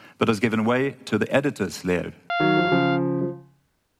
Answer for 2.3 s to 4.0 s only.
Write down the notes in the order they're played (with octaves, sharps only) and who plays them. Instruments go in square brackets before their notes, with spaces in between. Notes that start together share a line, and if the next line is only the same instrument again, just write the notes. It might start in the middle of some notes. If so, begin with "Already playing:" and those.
Already playing: [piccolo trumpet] F5
[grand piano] D#3 F#3
F3
F#3
C#3 F3
F3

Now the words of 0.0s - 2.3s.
but has given way to the editor's lair,